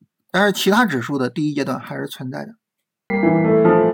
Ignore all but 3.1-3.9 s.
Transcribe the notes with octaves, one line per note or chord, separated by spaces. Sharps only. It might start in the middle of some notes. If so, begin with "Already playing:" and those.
Already playing: G3 A#3 B6 C7
E3
A3
F3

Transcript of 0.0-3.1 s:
但是其他指数的第一阶段还是存在的。